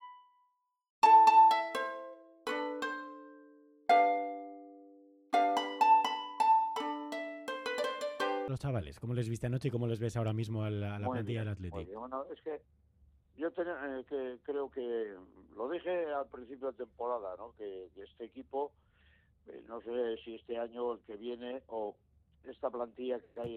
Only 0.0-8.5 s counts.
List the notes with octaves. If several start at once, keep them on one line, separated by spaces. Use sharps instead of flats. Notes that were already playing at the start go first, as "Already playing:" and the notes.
Already playing: B5
E4 A4 A5
A5
E5
C5
D4 F4 A4 B4
C5
D4 G4 B4 F5
D4 G4 B4 F5
B5
A5
B5
A5
D4 A4 B5
E5
C5
B4
D5
C5
D5
D4 G4 B4 C5